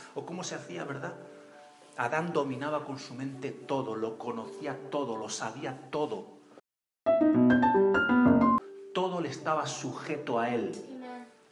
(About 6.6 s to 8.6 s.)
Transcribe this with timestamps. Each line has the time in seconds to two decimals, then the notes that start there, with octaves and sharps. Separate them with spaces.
7.06 E5
7.21 D#4
7.34 B2
7.50 G6
7.62 A5
7.74 G3
7.94 F6
8.09 B3
8.26 F#1
8.41 C6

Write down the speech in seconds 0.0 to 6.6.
¿O cómo se hacía, verdad? Adán dominaba con su mente todo, lo conocía todo, lo sabía todo.